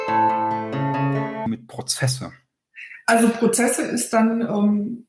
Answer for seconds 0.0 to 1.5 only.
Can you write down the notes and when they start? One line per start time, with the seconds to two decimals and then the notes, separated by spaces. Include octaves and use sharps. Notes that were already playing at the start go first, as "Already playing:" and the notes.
Already playing: A4 C5
0.08 A2
0.29 A2
0.51 A3
0.72 C#3
0.94 C#3
1.15 A3